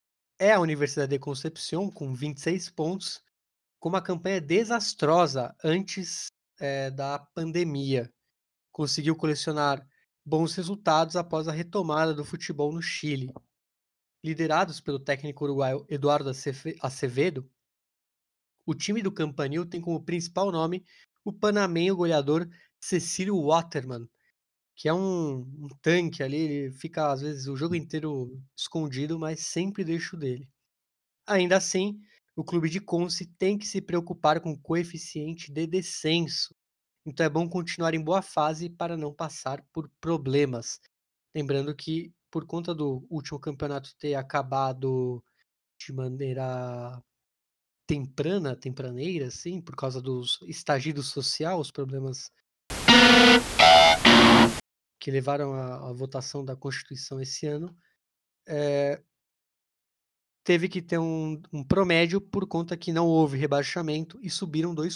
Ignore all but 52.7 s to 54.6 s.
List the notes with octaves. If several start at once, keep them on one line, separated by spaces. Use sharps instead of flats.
A#3 B3
E5 F#5
D2 A#2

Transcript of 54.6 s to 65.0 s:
que levaram à, à votação da Constituição esse ano, é, teve que ter um, um, promédio por conta que não houve rebaixamento e subiram dois